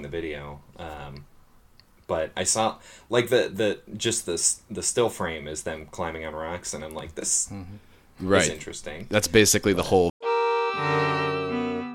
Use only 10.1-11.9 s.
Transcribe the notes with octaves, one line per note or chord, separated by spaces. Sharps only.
G4 A#4 E6
F#2 D3 A#4
B3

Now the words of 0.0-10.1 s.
the video, um, but I saw like the the just the the still frame is them climbing on rocks, and I'm like, this Right. is interesting. That's basically the whole